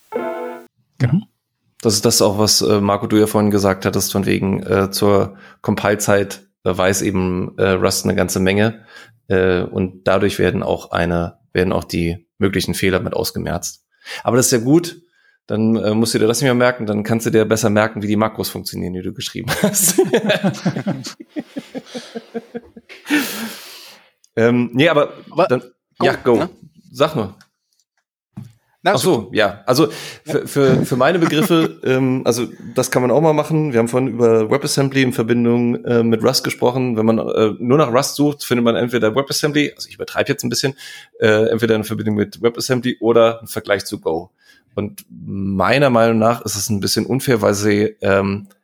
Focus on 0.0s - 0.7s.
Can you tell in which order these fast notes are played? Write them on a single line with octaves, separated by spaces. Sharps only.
A4 B3 F4 E4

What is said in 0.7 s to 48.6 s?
Genau. Mhm. Das ist das auch, was äh, Marco, du ja vorhin gesagt hattest, von wegen äh, zur Compile-Zeit äh, weiß eben äh, Rust eine ganze Menge äh, und dadurch werden auch eine, werden auch die möglichen Fehler mit ausgemerzt. Aber das ist ja gut, dann äh, musst du dir das nicht mehr merken, dann kannst du dir besser merken, wie die Makros funktionieren, die du geschrieben hast. ähm, nee, aber dann, go, ja, go. Ne? Sag nur. Ach so, ja. Also für, für, für meine Begriffe, ähm, also das kann man auch mal machen. Wir haben vorhin über WebAssembly in Verbindung äh, mit Rust gesprochen. Wenn man äh, nur nach Rust sucht, findet man entweder WebAssembly, also ich übertreibe jetzt ein bisschen, äh, entweder in Verbindung mit WebAssembly oder im Vergleich zu Go. Und meiner Meinung nach ist es ein bisschen unfair, weil sie ähm,